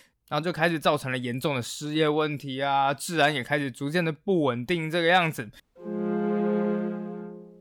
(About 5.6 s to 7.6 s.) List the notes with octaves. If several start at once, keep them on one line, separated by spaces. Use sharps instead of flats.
F3 G#3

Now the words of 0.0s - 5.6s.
然后就开始造成了严重的失业问题啊，治安也开始逐渐的不稳定这个样子。